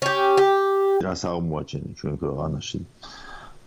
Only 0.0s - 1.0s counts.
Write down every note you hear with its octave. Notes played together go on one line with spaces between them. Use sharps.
C#4 G4
G4